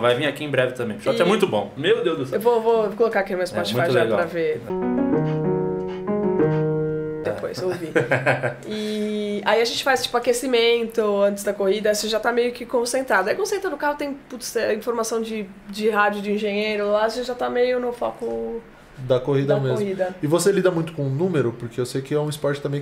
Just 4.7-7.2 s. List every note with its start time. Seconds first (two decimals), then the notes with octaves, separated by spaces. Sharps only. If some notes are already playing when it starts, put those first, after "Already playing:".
Already playing: F#3
4.82 B3
4.97 C#4
5.12 D#3
5.44 F#3
6.07 G#3
6.23 F#3
6.39 D#3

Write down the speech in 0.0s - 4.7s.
Vai vir aqui em breve também. Pichote é E- muito bom. Meu Deus do céu. Eu vou, vou colocar aqui no meu Spotify muito já legal. pra ver É.